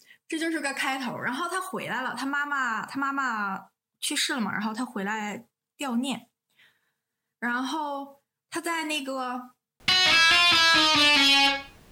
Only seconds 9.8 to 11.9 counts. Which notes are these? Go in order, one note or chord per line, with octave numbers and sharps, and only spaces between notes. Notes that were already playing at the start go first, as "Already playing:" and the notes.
F#4
D#4
E4
F4
E4
D#4
D4
C#4